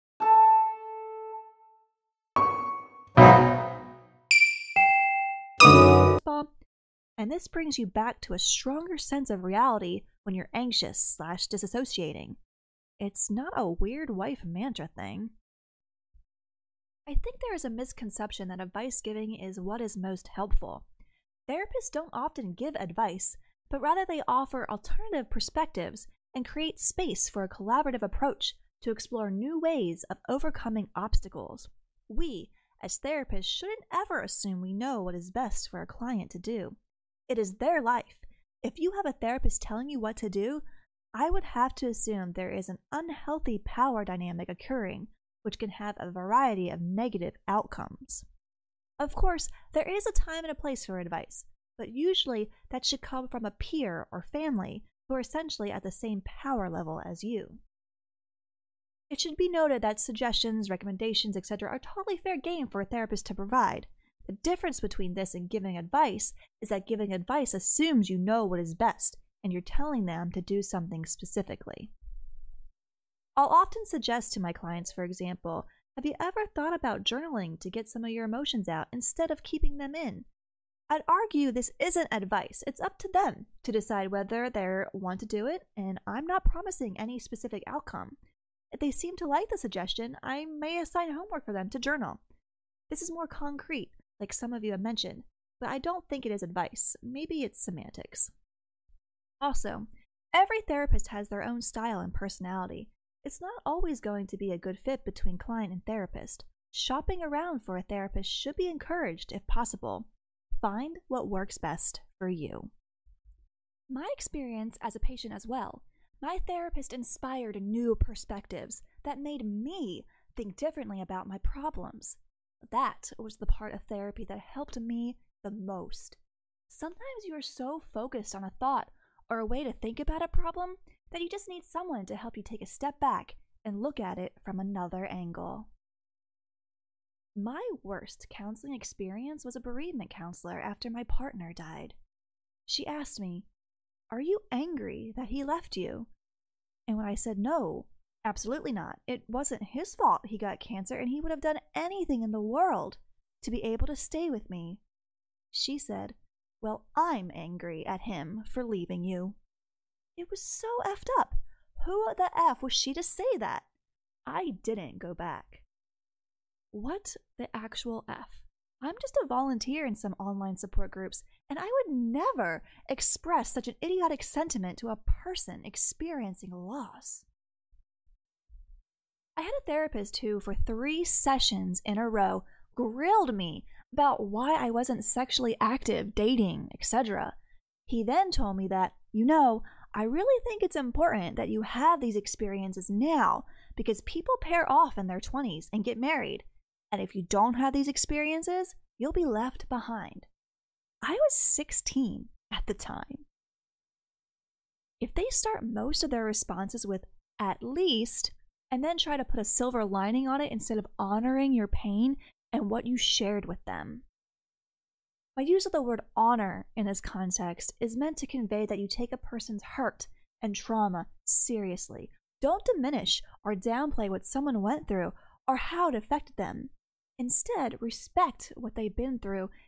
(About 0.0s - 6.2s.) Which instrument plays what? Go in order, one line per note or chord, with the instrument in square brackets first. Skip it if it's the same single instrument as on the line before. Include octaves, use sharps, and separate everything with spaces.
[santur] A4 A5
[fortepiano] C#6
[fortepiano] B1 [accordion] G#2 F#3 D#4
[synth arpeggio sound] D7
[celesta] G5 C7 E7
[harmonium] F#2 [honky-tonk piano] D3 D#4 B4 [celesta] D6 [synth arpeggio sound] D#6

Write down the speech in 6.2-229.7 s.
ball and this brings you back to a stronger sense of reality when you're anxious slash disassociating. It's not a weird wife mantra thing. I think there is a misconception that advice giving is what is most helpful. Therapists don't often give advice, but rather they offer alternative perspectives and create space for a collaborative approach to explore new ways of overcoming obstacles. We, as therapists, shouldn't ever assume we know what is best for a client to do. It is their life. If you have a therapist telling you what to do, I would have to assume there is an unhealthy power dynamic occurring, which can have a variety of negative outcomes. Of course, there is a time and a place for advice, but usually that should come from a peer or family who are essentially at the same power level as you. It should be noted that suggestions, recommendations, etc. are totally fair game for a therapist to provide. The difference between this and giving advice is that giving advice assumes you know what is best and you're telling them to do something specifically. I'll often suggest to my clients, for example, Have you ever thought about journaling to get some of your emotions out instead of keeping them in? I'd argue this isn't advice. It's up to them to decide whether they want to do it, and I'm not promising any specific outcome. If they seem to like the suggestion, I may assign homework for them to journal. This is more concrete, like some of you have mentioned, but I don't think it is advice. Maybe it's semantics. Also, every therapist has their own style and personality. It's not always going to be a good fit between client and therapist. Shopping around for a therapist should be encouraged if possible. Find what works best for you. My experience as a patient as well my therapist inspired new perspectives that made me think differently about my problems. That was the part of therapy that helped me the most. Sometimes you are so focused on a thought or a way to think about a problem that you just need someone to help you take a step back and look at it from another angle. My worst counseling experience was a bereavement counselor after my partner died. She asked me, Are you angry that he left you? And when I said no, absolutely not, it wasn't his fault he got cancer and he would have done anything in the world to be able to stay with me. She said, Well, I'm angry at him for leaving you. It was so effed up. Who the F was she to say that? I didn't go back. What the actual F? I'm just a volunteer in some online support groups, and I would never express such an idiotic sentiment to a person experiencing loss. I had a therapist who, for three sessions in a row, grilled me about why I wasn't sexually active, dating, etc. He then told me that, you know, I really think it's important that you have these experiences now because people pair off in their 20s and get married. And if you don't have these experiences, you'll be left behind. I was 16 at the time. If they start most of their responses with at least, and then try to put a silver lining on it instead of honoring your pain and what you shared with them. My use of the word honor in this context is meant to convey that you take a person's hurt and trauma seriously. Don't diminish or downplay what someone went through or how it affected them. Instead, respect what they've been through